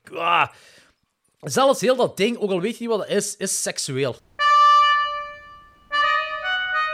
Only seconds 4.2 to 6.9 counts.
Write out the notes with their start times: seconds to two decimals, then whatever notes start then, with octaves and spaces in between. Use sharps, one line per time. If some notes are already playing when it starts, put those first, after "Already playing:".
4.40 D5
5.93 D5
6.03 D#5
6.44 F#5
6.74 D#5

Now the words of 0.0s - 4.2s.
Ah. Zelfs heel dat ding, ook al weet je niet wat het is, is seksueel.